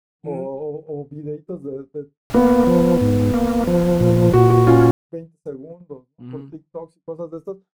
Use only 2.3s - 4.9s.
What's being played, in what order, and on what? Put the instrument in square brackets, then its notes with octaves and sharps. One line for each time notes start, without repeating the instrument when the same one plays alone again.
[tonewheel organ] A#3 [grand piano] B3
[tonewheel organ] F3
G#2
A#3
F3
A#2
[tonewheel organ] A#2 [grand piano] F#4
[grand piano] F#4
[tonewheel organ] C#4 [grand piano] F4